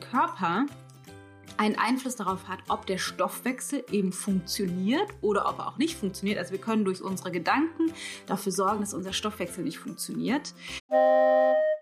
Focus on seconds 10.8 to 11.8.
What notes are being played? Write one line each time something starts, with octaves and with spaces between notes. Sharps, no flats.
C4 D#5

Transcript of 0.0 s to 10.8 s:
Körper einen Einfluss darauf hat, ob der Stoffwechsel eben funktioniert oder ob er auch nicht funktioniert. Also wir können durch unsere Gedanken dafür sorgen, dass unser Stoffwechsel nicht funktioniert,